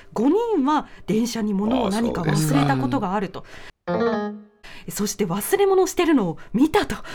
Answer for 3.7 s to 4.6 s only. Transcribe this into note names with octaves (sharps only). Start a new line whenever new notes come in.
F3
A2
A#3
A3
G#3